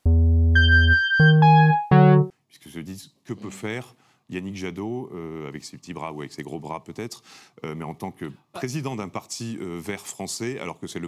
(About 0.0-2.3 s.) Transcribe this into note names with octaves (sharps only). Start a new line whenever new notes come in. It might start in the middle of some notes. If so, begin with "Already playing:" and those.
E2
G6
D#3
G#5
D3 F#3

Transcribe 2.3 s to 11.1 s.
puisque se disent que peut mmh. faire Yannick Jadot, euh, avec ses petits bras ou avec ses gros bras peut-être, euh, mais en tant que président d'un parti euh, vert français, alors que c'est le